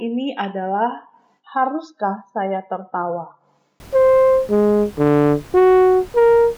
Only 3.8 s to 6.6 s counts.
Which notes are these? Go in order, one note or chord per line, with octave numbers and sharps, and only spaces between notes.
C5
G#3
D3
F#4
A#4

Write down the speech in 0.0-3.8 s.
ini adalah haruskah saya tertawa?